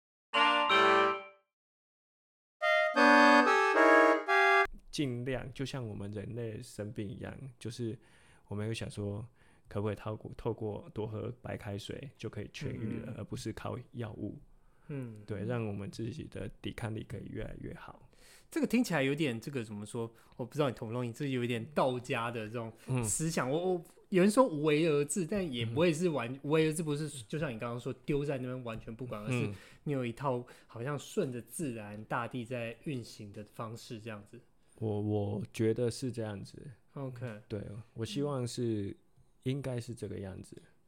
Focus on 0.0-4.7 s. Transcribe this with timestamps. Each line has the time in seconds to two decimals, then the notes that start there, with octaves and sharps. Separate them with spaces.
0.34 A#3 D4 A5 C6 F7
0.70 A2 G3 E6 D7 G7
2.62 D#5 F5
2.96 B3 D4 C#5 A5 D#6 G6
3.46 G4 A4 G#5 D#6 E6
3.75 D#4 E4 G#4 A#4 C#5
4.28 G4 F5 G#5